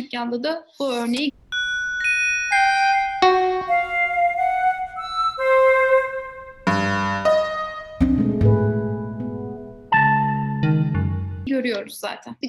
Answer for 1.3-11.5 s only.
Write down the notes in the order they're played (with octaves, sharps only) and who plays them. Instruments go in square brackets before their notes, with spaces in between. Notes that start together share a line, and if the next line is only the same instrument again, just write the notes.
[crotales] F#6
A#6 D#7
[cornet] G5 [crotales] C7
[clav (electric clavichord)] F#4
[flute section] F5
F#5
E6
C5
[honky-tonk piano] G2
D#5
[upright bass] C4 D4
[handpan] B2 G#3 A3
[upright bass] A2 [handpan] A3 G#4 B4
[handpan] B3
[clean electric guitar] C#2 E3 A5
[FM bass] D#3
F#2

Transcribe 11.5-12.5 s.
görüyoruz zaten. Bir